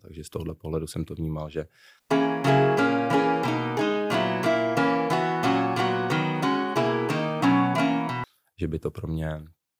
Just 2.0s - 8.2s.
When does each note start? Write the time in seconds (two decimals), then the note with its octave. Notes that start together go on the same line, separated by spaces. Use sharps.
2.10 E3 A#3 C#4 G#4
2.44 C#3 F#3 A#3 E4 G#4
2.77 A#2 A#3 C#4
3.10 E3 A#3 C#4 G#4
3.43 B2 A#3 D#4
3.77 G#3 D#4 G#4
4.10 A#2 F#3 B3 E4
4.43 A#2 A#3 E4
4.77 E3 A#3 C#4
5.10 E3 B3 F#4
5.43 A#2 F#3 C#4 F#4
5.76 A#2 F#3 B3 F#4
6.10 D#3 F#3 B3
6.42 G#3 C#4 F#4
6.76 B2 A#3 E4 G#4
7.09 D#3 A#3 D#4
7.42 B2 F#3 C#4
7.75 E3 A#3 C#4
8.09 B2